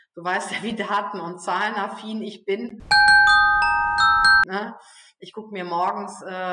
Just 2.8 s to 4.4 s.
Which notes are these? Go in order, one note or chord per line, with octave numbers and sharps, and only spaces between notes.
G#5 G6
G6
D#6 G6
A#5
E6 G6
G6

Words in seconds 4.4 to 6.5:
Ne? Ich gucke mir morgens äh,